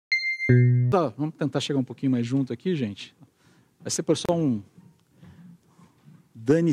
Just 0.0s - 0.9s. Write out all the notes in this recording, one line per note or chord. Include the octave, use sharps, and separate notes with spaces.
C7
B2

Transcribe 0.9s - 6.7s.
vamos tentar chegar um pouquinho mais junto aqui, gente. Vai ser por só um. Dani,